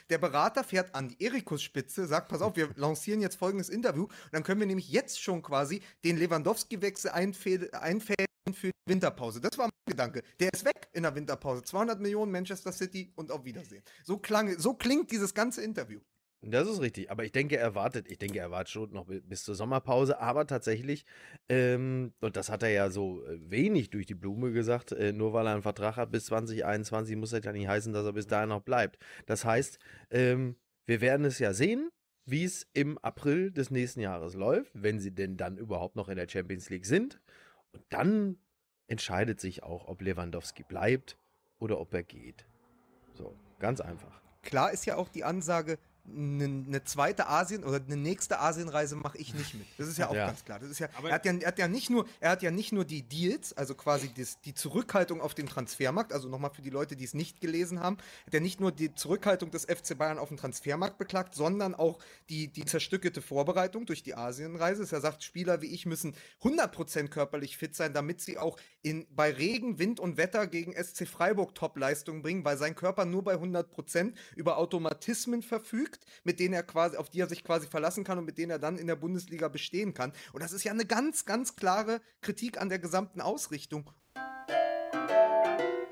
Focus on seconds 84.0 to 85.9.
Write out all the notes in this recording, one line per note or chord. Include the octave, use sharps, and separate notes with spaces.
C4
E4 D5 D#5 F5
B2 C4 D#4
F#3 A3 D4 C#5 D#5 E5
F3 G#3 F4 G4
F4 F#4 B4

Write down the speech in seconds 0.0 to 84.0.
Der Berater fährt an die Erikus-Spitze, sagt, pass auf, wir lancieren jetzt folgendes Interview. Und dann können wir nämlich jetzt schon quasi den Lewandowski-Wechsel einfädeln für die Winterpause. Das war mein Gedanke. Der ist weg in der Winterpause. 200 Millionen Manchester City und auf Wiedersehen. So klang, so klingt dieses ganze Interview. Das ist richtig, aber ich denke, er wartet, ich denke, er wartet schon noch bi- bis zur Sommerpause, aber tatsächlich, ähm, und das hat er ja so äh, wenig durch die Blume gesagt, äh, nur weil er einen Vertrag hat bis 2021, muss das ja nicht heißen, dass er bis dahin noch bleibt. Das heißt, ähm, wir werden es ja sehen, wie es im April des nächsten Jahres läuft, wenn sie denn dann überhaupt noch in der Champions League sind. Und dann entscheidet sich auch, ob Lewandowski bleibt oder ob er geht. So, ganz einfach. Klar ist ja auch die Ansage, eine ne zweite Asien oder eine nächste Asienreise mache ich nicht mit. Das ist ja auch Ja. ganz klar. Das ist ja, Aber- er hat ja, er hat ja nicht nur, er hat ja nicht nur die Deals, also quasi das, die Zurückhaltung auf dem Transfermarkt, also nochmal für die Leute, die es nicht gelesen haben, hat er nicht nur die Zurückhaltung des FC Bayern auf dem Transfermarkt beklagt, sondern auch die, die zerstückelte Vorbereitung durch die Asienreise. Er sagt, Spieler wie ich müssen 100% körperlich fit sein, damit sie auch in, bei Regen, Wind und Wetter gegen SC Freiburg Topleistung bringen, weil sein Körper nur bei 100% über Automatismen verfügt, mit denen er quasi, auf die er sich quasi verlassen kann und mit denen er dann in der Bundesliga bestehen kann. Und das ist ja eine ganz, ganz klare Kritik an der gesamten Ausrichtung.